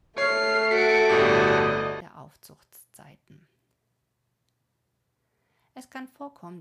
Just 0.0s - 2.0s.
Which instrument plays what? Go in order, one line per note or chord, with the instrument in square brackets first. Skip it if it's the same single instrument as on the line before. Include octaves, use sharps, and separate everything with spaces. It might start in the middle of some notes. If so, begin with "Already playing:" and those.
[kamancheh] A3 [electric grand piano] C#5 [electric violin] F6 C7
[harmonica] F#4 A4 [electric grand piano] B6 [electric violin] C#7 D7
[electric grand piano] G1 A2 G4 [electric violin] D5 D#5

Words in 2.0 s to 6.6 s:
der Aufzuchtszeiten. Es kann vorkommen,